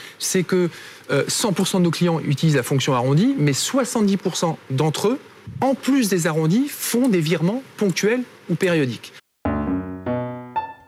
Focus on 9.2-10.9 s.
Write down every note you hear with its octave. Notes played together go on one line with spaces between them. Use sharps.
D2
F#2
B2
A5